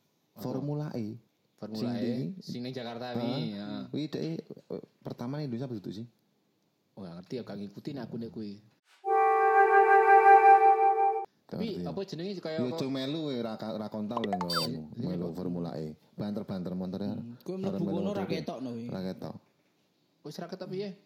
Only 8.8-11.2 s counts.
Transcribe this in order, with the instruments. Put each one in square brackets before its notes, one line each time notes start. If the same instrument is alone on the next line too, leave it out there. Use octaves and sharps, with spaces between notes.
[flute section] F#4 G4 A4 G5